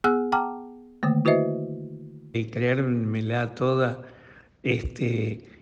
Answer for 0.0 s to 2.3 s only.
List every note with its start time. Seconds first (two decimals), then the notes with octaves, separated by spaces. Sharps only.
0.04 B3 G#4 F#5 E6 F#6
0.32 F#5 G5 A5 A#5 D6 F6
1.03 D3 D#3 A3 A#3
1.25 E4 F#4 B4 C5 D#5 E5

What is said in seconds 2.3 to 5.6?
y creérmela toda, este,